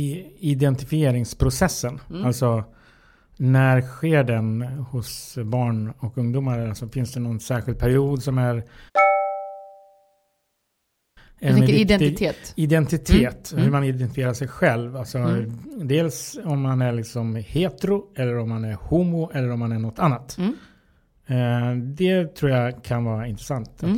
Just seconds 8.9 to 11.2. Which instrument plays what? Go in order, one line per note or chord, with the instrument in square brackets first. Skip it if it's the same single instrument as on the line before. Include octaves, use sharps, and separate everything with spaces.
[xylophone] D5 G5 E6 C#7